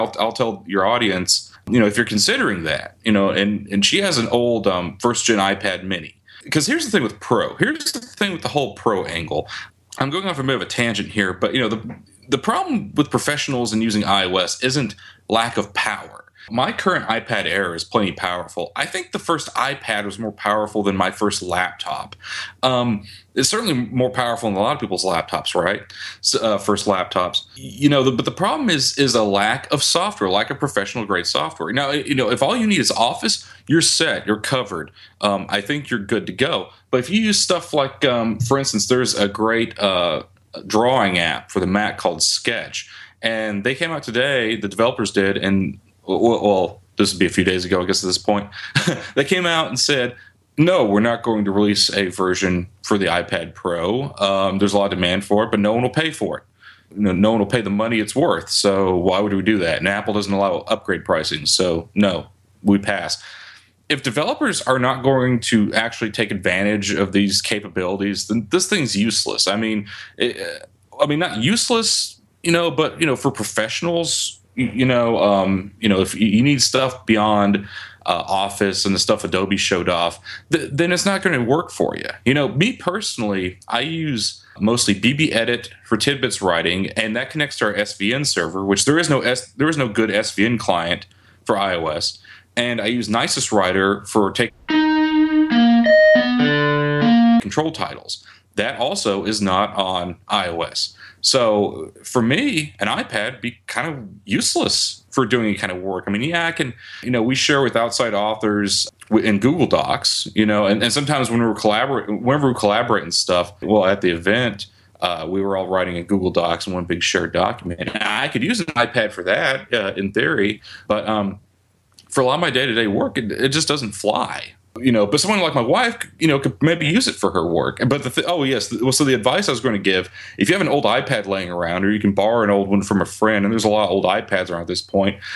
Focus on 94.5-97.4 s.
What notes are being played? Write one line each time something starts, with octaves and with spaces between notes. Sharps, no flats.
D#4
A#3
D#5
B3
D3
A#3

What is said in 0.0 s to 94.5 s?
I'll I'll tell your audience, you know, if you're considering that, you know, and and she has an old um, first gen iPad Mini. Because here's the thing with Pro. Here's the thing with the whole Pro angle. I'm going off a bit of a tangent here, but you know the the problem with professionals and using iOS isn't lack of power. My current iPad Air is plenty powerful. I think the first iPad was more powerful than my first laptop. Um, it's certainly more powerful than a lot of people's laptops, right? So, uh, first laptops, you know. The, but the problem is is a lack of software, lack of professional grade software. Now, you know, if all you need is Office, you're set, you're covered. Um, I think you're good to go. But if you use stuff like, um, for instance, there's a great uh, drawing app for the Mac called Sketch, and they came out today. The developers did, and well, this would be a few days ago, I guess, at this point, they came out and said, no, we're not going to release a version for the iPad Pro. Um, there's a lot of demand for it, but no one will pay for it. No one will pay the money it's worth. So why would we do that? And Apple doesn't allow upgrade pricing. So no, we pass. If developers are not going to actually take advantage of these capabilities, then this thing's useless. I mean, it, I mean, not useless, you know, but you know, for professionals, you know, um, you know, if you need stuff beyond uh, Office and the stuff Adobe showed off, th- then it's not going to work for you. You know, me personally, I use mostly BBEdit for tidbits writing, and that connects to our SVN server, which there is no S- there is no good SVN client for iOS, and I use Nisus Writer for take